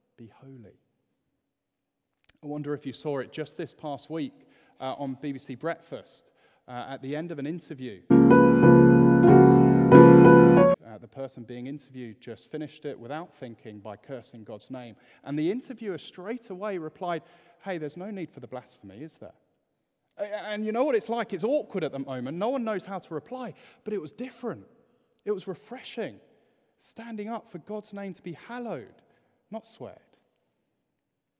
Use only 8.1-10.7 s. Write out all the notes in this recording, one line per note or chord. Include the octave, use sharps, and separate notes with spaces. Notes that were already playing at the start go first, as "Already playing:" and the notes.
Already playing: C#2 C#3 F3 A#3
B4
C#2 C#3 F3 A#3 B4
F4
C#2 C#3 F3 A#3 F#4
C#2 C#3 F3 A#3 B4
B4
C#5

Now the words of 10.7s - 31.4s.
uh, the person being interviewed just finished it without thinking by cursing God's name. And the interviewer straight away replied, Hey, there's no need for the blasphemy, is there? And you know what it's like? It's awkward at the moment. No one knows how to reply, but it was different. It was refreshing. Standing up for God's name to be hallowed, not sweared.